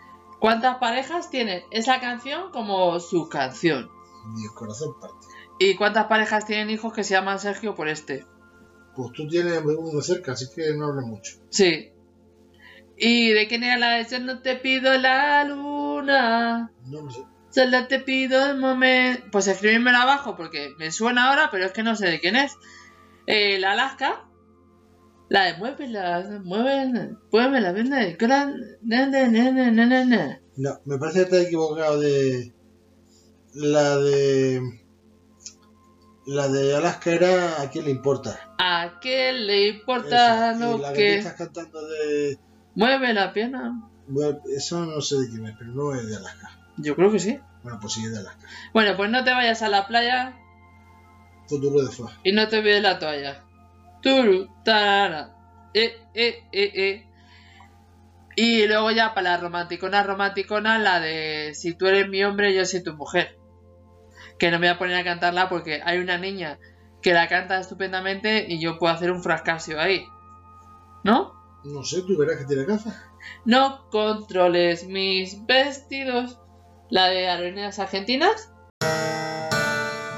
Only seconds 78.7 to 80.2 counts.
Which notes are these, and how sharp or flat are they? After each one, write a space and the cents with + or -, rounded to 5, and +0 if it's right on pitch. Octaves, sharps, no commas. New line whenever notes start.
D#3 +35 A3 +15
A3 +10 D4 +0